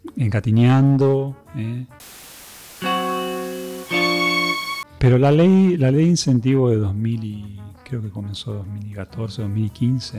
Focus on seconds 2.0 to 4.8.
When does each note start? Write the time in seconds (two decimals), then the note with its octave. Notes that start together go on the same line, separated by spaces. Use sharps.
2.82 F#3 C4 F#4
3.91 F3 D4 F4 C#6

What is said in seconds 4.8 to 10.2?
pero la ley, la ley de incentivo de 2000 y creo que comenzó 2014, 2015,